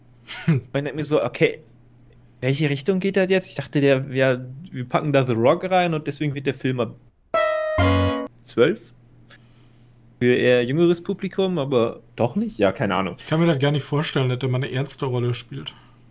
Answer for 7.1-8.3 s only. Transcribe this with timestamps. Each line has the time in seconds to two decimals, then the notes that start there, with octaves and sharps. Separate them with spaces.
7.34 D#5 E5
7.78 F#2 A#3 C#4 B4 F5 C6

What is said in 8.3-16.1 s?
12. Für eher jüngeres Publikum, aber doch nicht? Ja, keine Ahnung. Ich kann mir das gar nicht vorstellen, dass der mal eine ernste Rolle spielt.